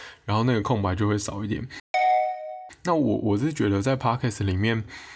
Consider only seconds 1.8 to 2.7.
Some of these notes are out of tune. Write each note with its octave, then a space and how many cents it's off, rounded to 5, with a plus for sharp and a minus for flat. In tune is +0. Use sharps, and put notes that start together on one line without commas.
D#5 +0 F#5 +0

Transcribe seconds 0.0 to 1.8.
然后那个空白就会少一点。